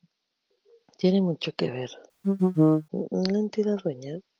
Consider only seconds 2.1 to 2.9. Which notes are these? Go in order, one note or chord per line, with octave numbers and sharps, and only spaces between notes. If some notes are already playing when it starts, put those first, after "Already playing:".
G3
F#3
D#3